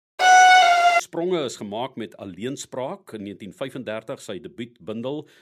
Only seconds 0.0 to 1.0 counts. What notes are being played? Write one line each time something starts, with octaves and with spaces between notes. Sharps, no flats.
F#5
F5